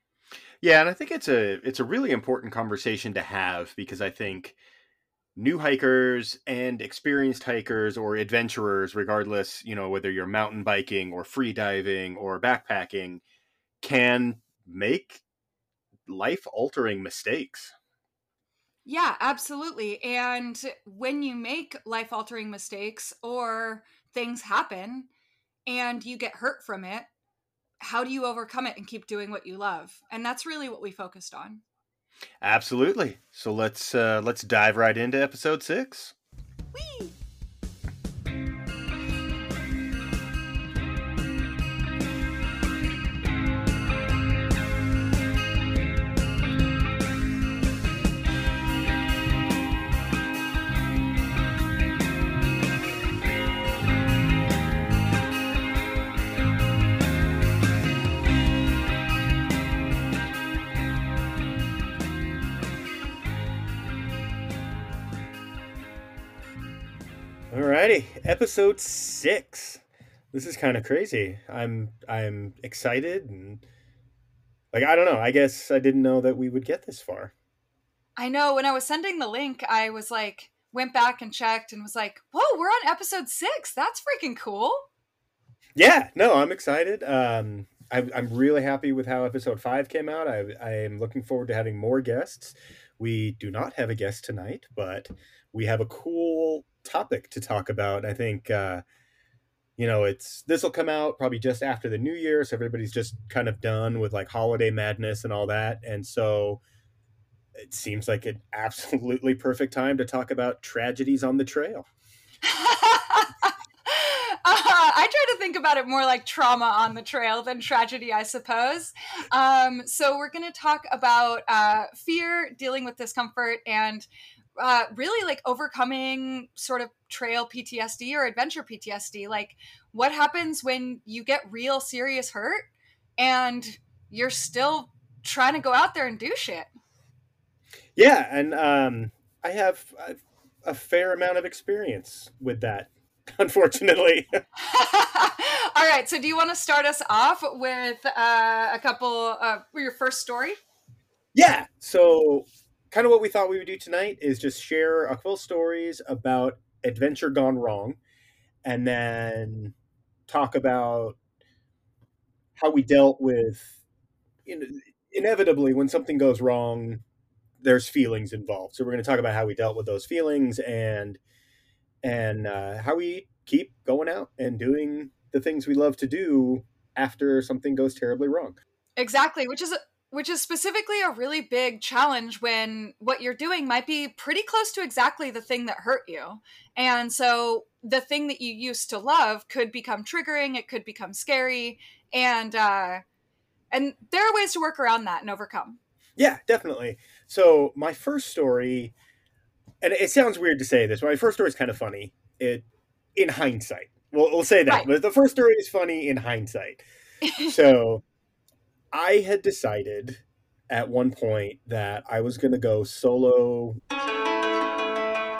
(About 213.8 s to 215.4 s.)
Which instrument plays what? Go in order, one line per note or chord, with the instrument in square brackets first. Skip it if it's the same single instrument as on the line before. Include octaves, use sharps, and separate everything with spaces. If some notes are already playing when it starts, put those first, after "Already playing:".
[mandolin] C#4
A3
E4
A3
C#4
A3
E4
A3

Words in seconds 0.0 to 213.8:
Yeah and i think it's a it's a really important conversation to have because i think new hikers and experienced hikers or adventurers regardless you know whether you're mountain biking or free diving or backpacking can make life altering mistakes yeah, absolutely. And when you make life altering mistakes or things happen and you get hurt from it, how do you overcome it and keep doing what you love? And that's really what we focused on. Absolutely. So let's uh let's dive right into episode 6. Whee! Alrighty, episode six. This is kind of crazy. I'm I'm excited and like I don't know. I guess I didn't know that we would get this far. I know. When I was sending the link, I was like, went back and checked and was like, "Whoa, we're on episode six. That's freaking cool." Yeah, no, I'm excited. Um, I'm I'm really happy with how episode five came out. I I am looking forward to having more guests. We do not have a guest tonight, but we have a cool topic to talk about. I think uh, you know it's this will come out probably just after the new year, so everybody's just kind of done with like holiday madness and all that, and so it seems like an absolutely perfect time to talk about tragedies on the trail. Uh, I try to think about it more like trauma on the trail than tragedy, I suppose. Um, so, we're going to talk about uh, fear, dealing with discomfort, and uh, really like overcoming sort of trail PTSD or adventure PTSD. Like, what happens when you get real serious hurt and you're still trying to go out there and do shit? Yeah, and um, I have a, a fair amount of experience with that, unfortunately. All right, so do you want to start us off with uh, a couple uh, your first story? Yeah. So kind of what we thought we would do tonight is just share a couple stories about adventure gone wrong and then talk about how we dealt with you know, inevitably when something goes wrong there's feelings involved. So we're going to talk about how we dealt with those feelings and and uh, how we keep going out and doing the things we love to do after something goes terribly wrong. Exactly which is which is specifically a really big challenge when what you're doing might be pretty close to exactly the thing that hurt you. And so the thing that you used to love could become triggering, it could become scary, and uh and there are ways to work around that and overcome. Yeah, definitely. So my first story and it sounds weird to say this, but my first story is kind of funny. It in hindsight. We'll, we'll say that. Right. But the first story is funny in hindsight. so I had decided at one point that I was going to go solo